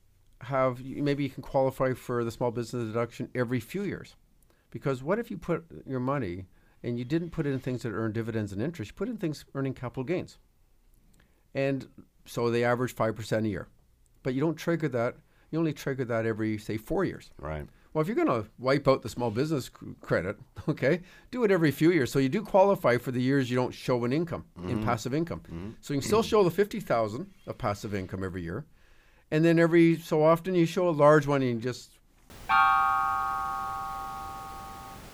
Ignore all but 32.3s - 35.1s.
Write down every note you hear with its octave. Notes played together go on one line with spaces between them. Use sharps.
G5 A5 C#6 D#6 F6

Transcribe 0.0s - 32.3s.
have, maybe you can qualify for the small business deduction every few years. Because what if you put your money and you didn't put it in things that earn dividends and interest, you put in things earning capital gains. And so they average 5% a year. But you don't trigger that, you only trigger that every, say, four years. Right. Well, if you're going to wipe out the small business credit, okay, do it every few years. So you do qualify for the years you don't show an income in mm-hmm. passive income. Mm-hmm. So you can still show the fifty thousand of passive income every year, and then every so often you show a large one and you just